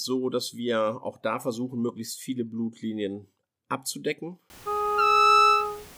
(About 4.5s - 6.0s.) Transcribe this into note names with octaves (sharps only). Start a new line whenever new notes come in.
G#4
E6